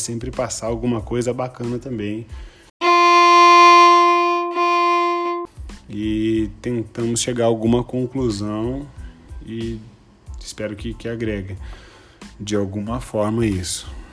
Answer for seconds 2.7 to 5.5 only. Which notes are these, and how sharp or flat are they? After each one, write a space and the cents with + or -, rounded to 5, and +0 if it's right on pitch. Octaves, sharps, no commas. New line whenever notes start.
F4 -10
F4 -10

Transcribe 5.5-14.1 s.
e tentamos chegar a alguma conclusão e espero que, que agregue de alguma forma isso.